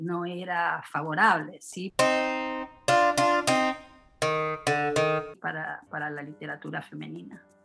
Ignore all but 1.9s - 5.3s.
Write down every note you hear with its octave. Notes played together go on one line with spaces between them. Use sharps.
C4 D#4
D4 F4
D4 F4
C4 D#4
D#3
D3
D#3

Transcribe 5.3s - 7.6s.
para, para la literatura femenina.